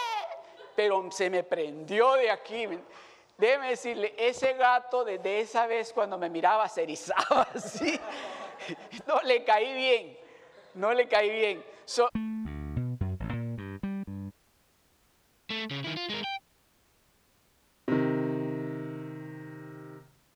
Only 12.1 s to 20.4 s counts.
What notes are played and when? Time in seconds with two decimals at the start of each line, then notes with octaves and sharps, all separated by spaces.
12.15 A3
12.45 D2
12.76 B2
13.00 F#2
13.20 A1
13.33 A#2
13.58 G2
13.83 G3
14.07 G2
15.50 A3
15.71 C#3
15.84 D#3 E4
15.97 F4
16.09 G#3 A#4
16.24 G5
17.88 C3 D#3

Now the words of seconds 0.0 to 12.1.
pero se me prendió de aquí. Déjeme decirle, ese gato desde esa vez cuando me miraba se erizaba así. No le caí bien, no le caí bien.